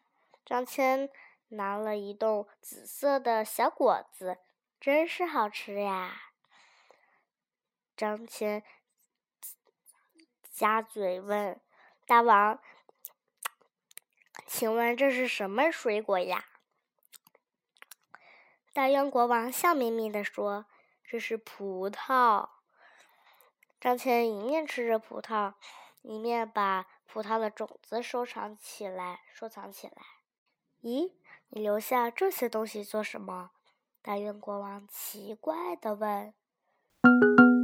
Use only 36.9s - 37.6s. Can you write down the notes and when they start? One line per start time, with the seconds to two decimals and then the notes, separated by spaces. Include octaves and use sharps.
37.04 B3 F6
37.22 G#4 F#6
37.38 B3 F6